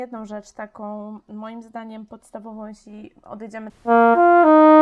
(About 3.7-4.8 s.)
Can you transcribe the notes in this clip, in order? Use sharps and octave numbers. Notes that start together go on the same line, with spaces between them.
A#3
F4
D#4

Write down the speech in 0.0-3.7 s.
jedną rzecz taką, moim zdaniem podstawową, jeśli odejdziemy